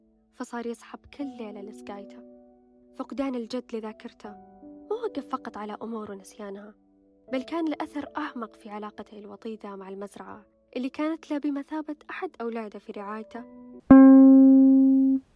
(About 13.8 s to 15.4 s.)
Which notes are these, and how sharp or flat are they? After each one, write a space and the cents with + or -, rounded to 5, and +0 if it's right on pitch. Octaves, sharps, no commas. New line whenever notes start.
C4 +35